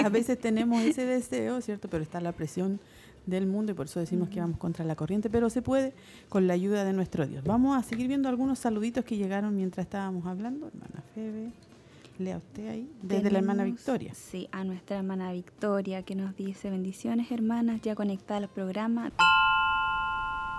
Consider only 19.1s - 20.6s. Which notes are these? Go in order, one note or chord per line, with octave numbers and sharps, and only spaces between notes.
A5 C6 F6 E7 F#7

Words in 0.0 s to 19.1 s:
a veces tenemos ese deseo, ¿cierto? Pero está la presión del mundo y por eso decimos que vamos contra la corriente, pero se puede con la ayuda de nuestro Dios. Vamos a seguir viendo algunos saluditos que llegaron mientras estábamos hablando. Hermana Febe, lea usted ahí, desde la hermana Victoria. Sí, a nuestra hermana Victoria que nos dice bendiciones hermanas, ya conectada al programa,